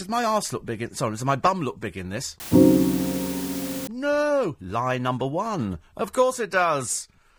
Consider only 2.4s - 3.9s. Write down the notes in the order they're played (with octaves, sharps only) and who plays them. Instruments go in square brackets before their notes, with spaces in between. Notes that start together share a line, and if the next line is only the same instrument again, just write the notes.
[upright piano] D#2 C#3 F#3 C4 D#4